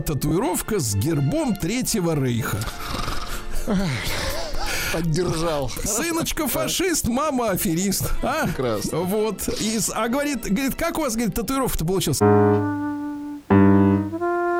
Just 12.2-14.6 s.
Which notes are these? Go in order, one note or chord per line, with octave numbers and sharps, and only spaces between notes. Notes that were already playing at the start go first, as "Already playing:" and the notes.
Already playing: G#2 D4
G2 D#4
E4
F4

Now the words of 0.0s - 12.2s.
татуировка с гербом Третьего Рейха. Поддержал. Сыночка фашист, мама аферист. А? Прекрасно. Вот. И, а говорит, говорит, как у вас, говорит, татуировка-то получилась?